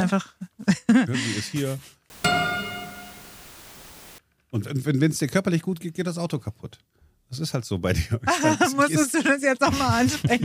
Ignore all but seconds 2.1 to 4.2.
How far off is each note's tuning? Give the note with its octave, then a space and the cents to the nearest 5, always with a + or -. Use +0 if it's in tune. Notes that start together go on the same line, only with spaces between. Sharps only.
F5 +40